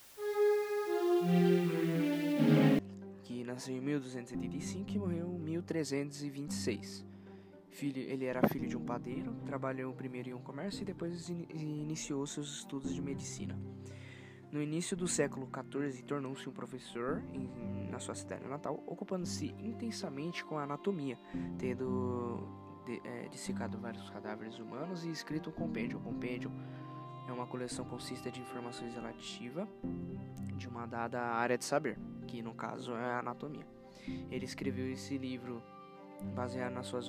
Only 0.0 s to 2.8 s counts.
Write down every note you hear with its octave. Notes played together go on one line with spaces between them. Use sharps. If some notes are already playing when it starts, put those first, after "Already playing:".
G#4
F4
F3 G4
E3
D4
D3 D#3 G#3 A#3 C4 C#4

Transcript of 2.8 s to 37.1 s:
que nasceu em 1285 e morreu em 1326. Filho, ele era filho de um padeiro, trabalhou primeiro em um comércio e depois in iniciou seus estudos de medicina. No início do século XIV, tornou-se um professor em, na sua cidade natal, ocupando-se intensamente com a anatomia, tendo de, é, dissecado vários cadáveres humanos e escrito um compêndio. O compêndio é uma coleção consista de informações relativas de uma dada área de saber, que no caso é a anatomia. Ele escreveu esse livro baseado nas suas